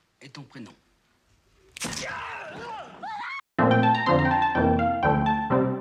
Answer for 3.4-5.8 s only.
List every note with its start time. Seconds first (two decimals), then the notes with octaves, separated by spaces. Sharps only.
3.59 A#2 F3 A3 C4 E5
3.71 G5
3.83 A5
3.95 A#5
4.06 F2 D3 F3 C4 C6
4.19 A#5
4.25 G5
4.31 A5
4.42 A5
4.55 F2 C3 E3 A#3 G5
4.79 F5
5.03 D2 D3 F3 A3 G5
5.26 A5
5.50 C3 G3 C4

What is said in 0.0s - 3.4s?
et ton prénom.